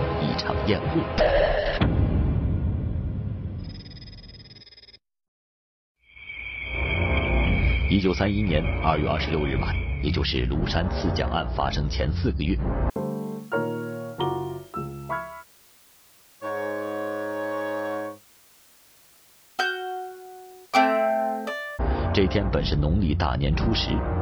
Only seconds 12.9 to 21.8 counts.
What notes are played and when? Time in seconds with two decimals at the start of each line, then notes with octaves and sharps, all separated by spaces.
12.96 D3 G3 A3 C5
13.52 A#2 D#3 A#4 C#5 A#5 F6
14.18 F#1 F4 F#4 A#5 D6 G7
14.74 C#2 E6
15.09 E5 B5 C#6 E6 F6 G#6
16.43 G#2 C#5
19.59 F#4 F6 G6
20.74 A3 C4 D6
21.47 D5